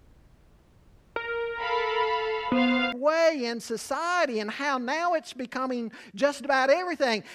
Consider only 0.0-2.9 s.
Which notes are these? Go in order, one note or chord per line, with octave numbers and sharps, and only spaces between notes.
A#4
A4 F5 B5
B3 C5 F5